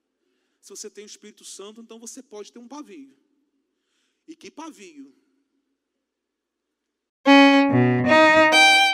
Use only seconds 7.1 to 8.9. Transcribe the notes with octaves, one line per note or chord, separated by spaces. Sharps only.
C#4
B2
D#4
G5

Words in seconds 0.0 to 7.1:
Se você tem o Espírito Santo, então você pode ter um pavio. E que pavio?